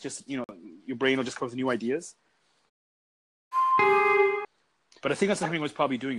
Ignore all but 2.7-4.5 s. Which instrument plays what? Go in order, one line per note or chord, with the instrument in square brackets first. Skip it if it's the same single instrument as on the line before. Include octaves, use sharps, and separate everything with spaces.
[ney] C6
[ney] G4 [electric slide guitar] G#4